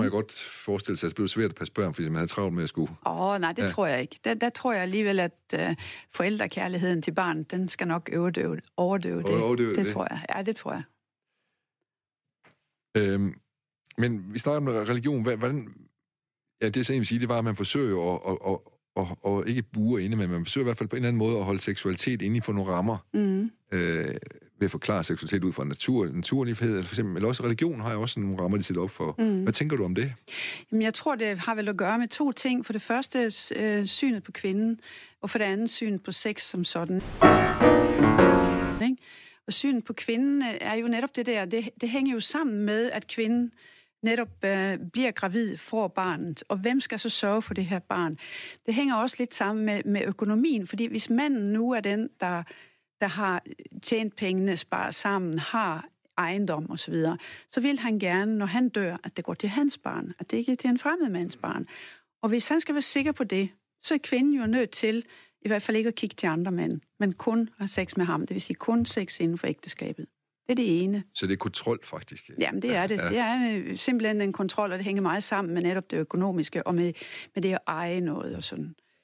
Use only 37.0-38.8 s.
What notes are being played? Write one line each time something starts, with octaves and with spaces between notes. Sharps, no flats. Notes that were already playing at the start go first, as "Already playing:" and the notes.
A1 G#2 D#3 F#4 E5 C#6
A#2 B3 D4 D#4
A2 D3
F2 F3 F#3 A#3 C#4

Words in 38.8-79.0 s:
Ikke? Og synet på kvinden øh, er jo netop det der, det, det hænger jo sammen med, at kvinden netop øh, bliver gravid, får barnet, og hvem skal så sørge for det her barn? Det hænger også lidt sammen med, med økonomien, fordi hvis manden nu er den, der, der har tjent pengene, sparet sammen, har ejendom osv., så, videre, så vil han gerne, når han dør, at det går til hans barn, at det ikke er til en fremmed mands barn. Og hvis han skal være sikker på det, så er kvinden jo nødt til i hvert fald ikke at kigge til andre mænd, men kun have sex med ham, det vil sige kun sex inden for ægteskabet. Det er det ene. Så det er kontrol, faktisk? Jamen, det er det. Ja. Det er øh, simpelthen en kontrol, og det hænger meget sammen med netop det økonomiske, og med, med det at eje noget og sådan.